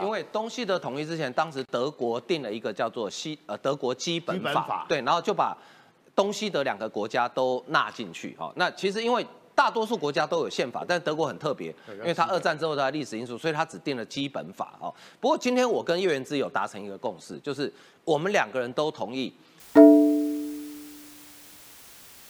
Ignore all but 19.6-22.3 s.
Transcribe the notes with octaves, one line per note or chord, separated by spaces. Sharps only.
D4 A4 E5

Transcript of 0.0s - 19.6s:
因为东西德统一之前，当时德国定了一个叫做西呃德国基本法，对，然后就把东西德两个国家都纳进去哈。那其实因为大多数国家都有宪法，但德国很特别，因为它二战之后的历史因素，所以它只定了基本法哦。不过今天我跟叶元之有达成一个共识，就是我们两个人都同意，